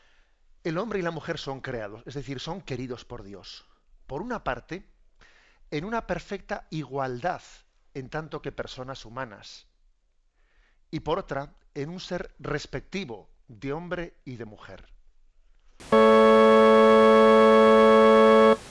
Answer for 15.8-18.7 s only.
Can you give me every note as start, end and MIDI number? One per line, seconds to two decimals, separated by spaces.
15.92 18.53 57
15.92 18.53 73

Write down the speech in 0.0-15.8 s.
el hombre y la mujer son creados, es decir, son queridos por Dios. Por una parte, en una perfecta igualdad en tanto que personas humanas. Y por otra, en un ser respectivo de hombre y de mujer.